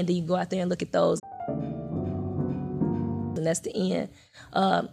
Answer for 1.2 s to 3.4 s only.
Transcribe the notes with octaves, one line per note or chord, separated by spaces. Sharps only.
G5
F#5
F5
D#2 C#3 E3 A3 D5 E5
G1 F2 D3 F#3
D2 C#3 F#3 B3
G2 D3 F3 A#3